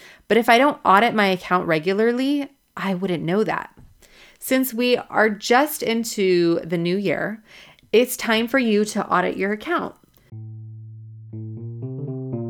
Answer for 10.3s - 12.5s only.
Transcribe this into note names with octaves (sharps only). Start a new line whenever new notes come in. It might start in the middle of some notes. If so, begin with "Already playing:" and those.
A2
A2
A#2
C3
D3
C3
A#2